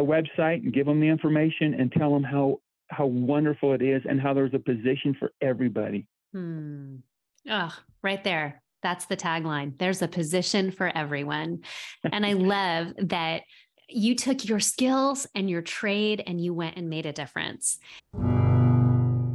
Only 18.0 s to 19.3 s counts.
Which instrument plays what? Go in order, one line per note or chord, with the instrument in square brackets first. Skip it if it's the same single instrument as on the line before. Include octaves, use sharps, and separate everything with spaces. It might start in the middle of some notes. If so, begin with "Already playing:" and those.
[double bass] G1 B2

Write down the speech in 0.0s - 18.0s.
website and give them the information and tell them how how wonderful it is and how there's a position for everybody. Hmm. Oh, right there. That's the tagline. There's a position for everyone. And I love that you took your skills and your trade and you went and made a difference.